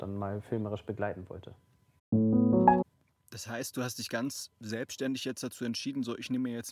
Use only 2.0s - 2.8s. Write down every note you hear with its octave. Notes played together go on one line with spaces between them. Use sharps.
A2
B3
F#3
G#5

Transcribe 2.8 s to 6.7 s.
Das heißt, du hast dich ganz selbstständig jetzt dazu entschieden, so ich nehme mir jetzt